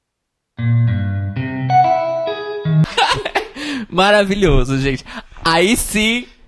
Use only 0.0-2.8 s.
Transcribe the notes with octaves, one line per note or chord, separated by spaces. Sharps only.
A#2
G2
C3
F#5
E4
G#4
D#3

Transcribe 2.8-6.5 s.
Maravilhoso, gente. Aí sim,